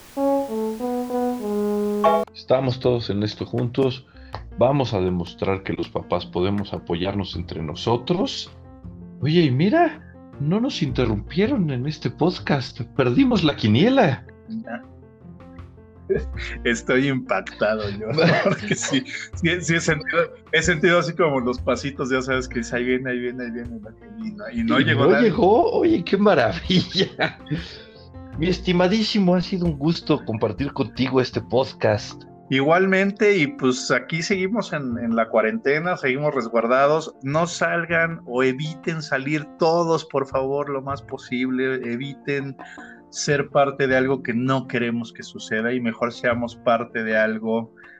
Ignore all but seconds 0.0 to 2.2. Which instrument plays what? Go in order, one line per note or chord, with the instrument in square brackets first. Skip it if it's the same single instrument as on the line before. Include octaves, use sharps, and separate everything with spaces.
[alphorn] C#4
A3
B3
B3
G#3
[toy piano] B4 E5 G#5 C#6